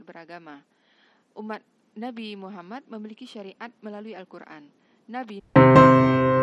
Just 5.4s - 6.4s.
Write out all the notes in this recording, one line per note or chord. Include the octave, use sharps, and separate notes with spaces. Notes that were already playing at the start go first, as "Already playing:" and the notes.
C3 C5
C3 C5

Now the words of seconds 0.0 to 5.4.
beragama. Umat Nabi Muhammad memiliki syariat melalui Al-Quran. Nabi